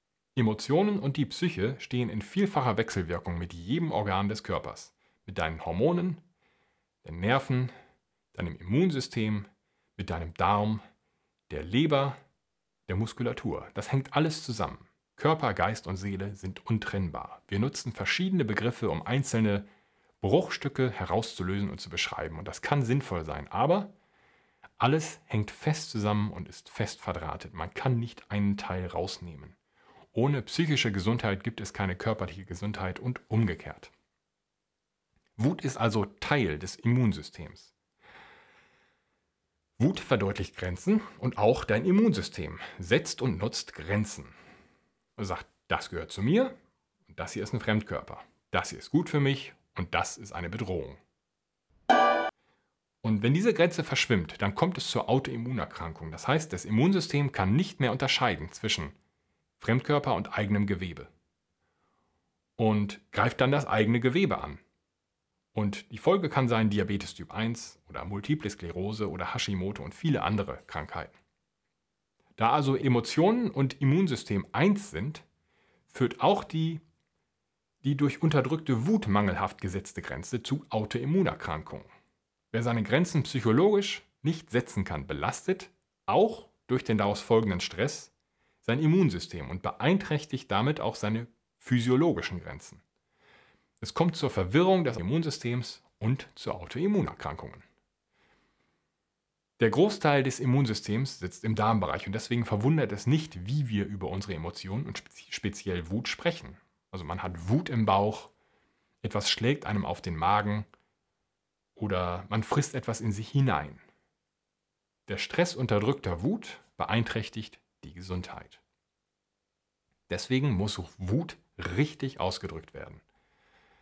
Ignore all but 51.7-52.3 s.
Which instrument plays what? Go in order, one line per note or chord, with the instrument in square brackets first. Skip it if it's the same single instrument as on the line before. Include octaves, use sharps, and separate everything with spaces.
[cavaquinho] E4 B4 D5 G5